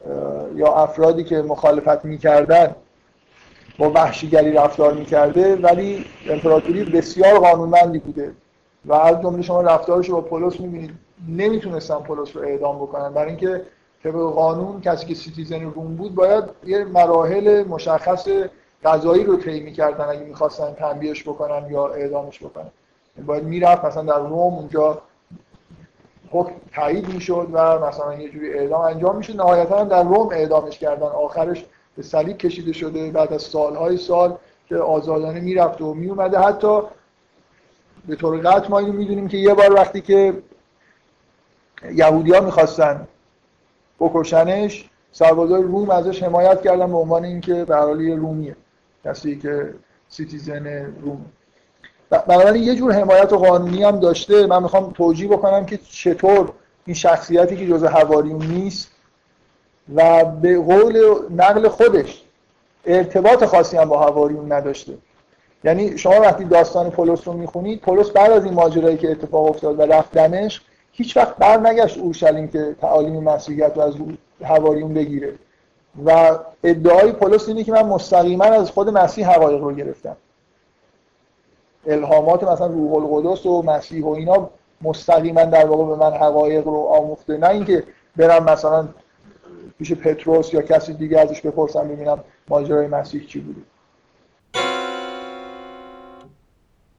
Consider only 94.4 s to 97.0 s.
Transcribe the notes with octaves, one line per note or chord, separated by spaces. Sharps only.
C4 C#4 F4 F#4 B4 F#5